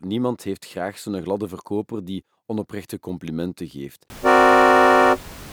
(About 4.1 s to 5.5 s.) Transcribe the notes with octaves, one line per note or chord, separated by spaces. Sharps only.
C4 F#4 A#4 D5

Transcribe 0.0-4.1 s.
Niemand heeft graag zo'n gladde verkoper die onoprechte complimenten geeft.